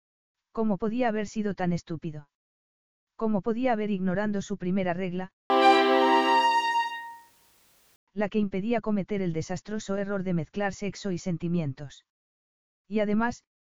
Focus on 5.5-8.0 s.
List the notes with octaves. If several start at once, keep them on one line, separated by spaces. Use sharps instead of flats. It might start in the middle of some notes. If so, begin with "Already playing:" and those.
Already playing: C4 E4 G4
G5
A#5